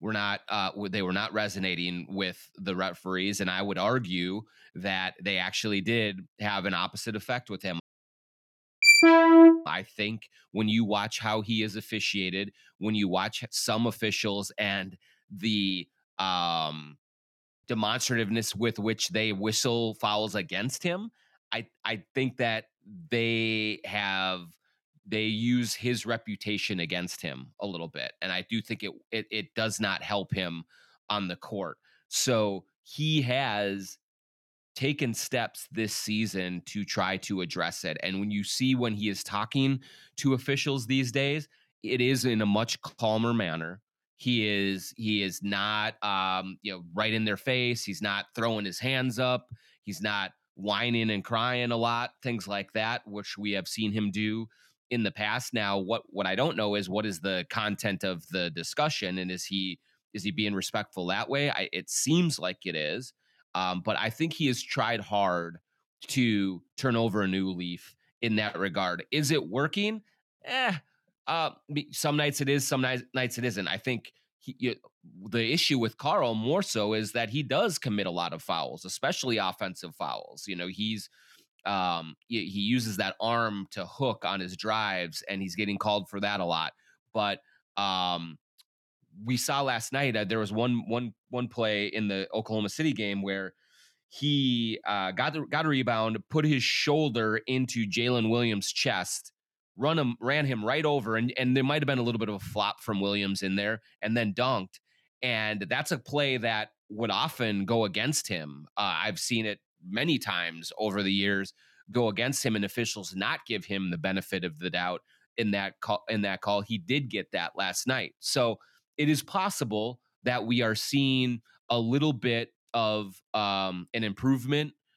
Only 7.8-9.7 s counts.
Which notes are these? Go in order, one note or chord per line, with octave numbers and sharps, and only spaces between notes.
D7
E4